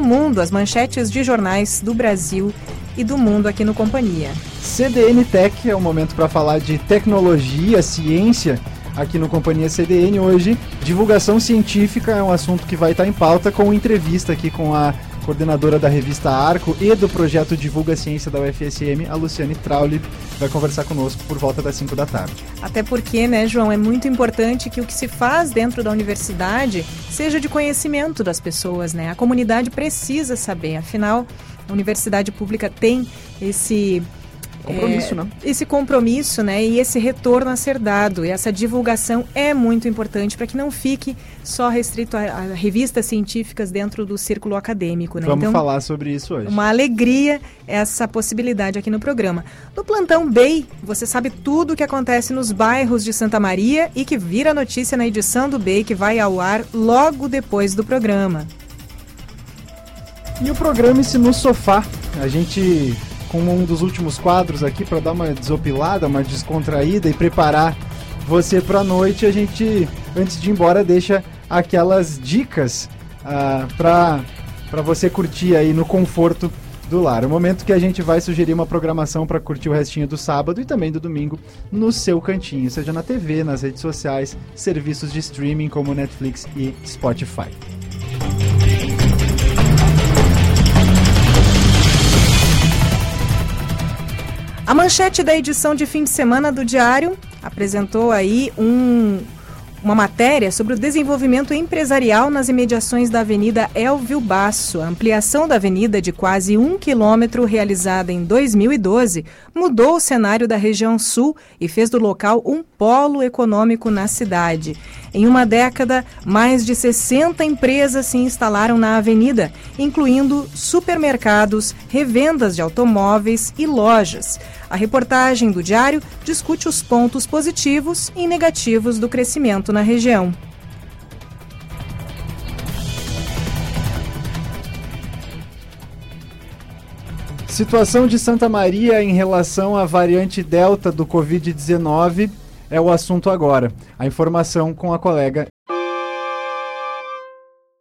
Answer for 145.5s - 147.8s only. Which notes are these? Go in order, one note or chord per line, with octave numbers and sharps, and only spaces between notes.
F4 C5 D5 G#5 D6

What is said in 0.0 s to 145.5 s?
Mundo, as manchetes de jornais do Brasil e do mundo aqui no Companhia. CDN Tech é o momento para falar de tecnologia, ciência aqui no Companhia CDN hoje. Divulgação científica é um assunto que vai estar em pauta com entrevista aqui com a coordenadora da revista Arco e do projeto Divulga Ciência da UFSM, a Luciane Trauli, vai conversar conosco por volta das 5 da tarde. Até porque, né, João, é muito importante que o que se faz dentro da universidade seja de conhecimento das pessoas, né? A comunidade precisa saber, afinal, a universidade pública tem esse Compromisso, é, né? Esse compromisso, né? E esse retorno a ser dado. E essa divulgação é muito importante para que não fique só restrito a, a, revistas científicas dentro do círculo acadêmico, né? Vamos então, falar sobre isso hoje. Uma alegria essa possibilidade aqui no programa. No Plantão BEI, você sabe tudo o que acontece nos bairros de Santa Maria e que vira notícia na edição do BEI que vai ao ar logo depois do programa. E o programa se no sofá. A gente com um dos últimos quadros aqui para dar uma desopilada, uma descontraída e preparar você para a noite. A gente, antes de ir embora, deixa aquelas dicas uh, ah, para você curtir aí no conforto do lar. O momento que a gente vai sugerir uma programação para curtir o restinho do sábado e também do domingo no seu cantinho, seja na TV, nas redes sociais, serviços de streaming como Netflix e Spotify. A manchete da edição de fim de semana do Diário apresentou aí um, uma matéria sobre o desenvolvimento empresarial nas imediações da Avenida Elvio Basso. A ampliação da avenida de quase um quilômetro, realizada em 2012, mudou o cenário da região sul e fez do local um polo econômico na cidade. Em uma década, mais de 60 empresas se instalaram na avenida, incluindo supermercados, revendas de automóveis e lojas. A reportagem do Diário discute os pontos positivos e negativos do crescimento na região. Situação de Santa Maria em relação à variante Delta do Covid-19 é o assunto agora. A informação com a colega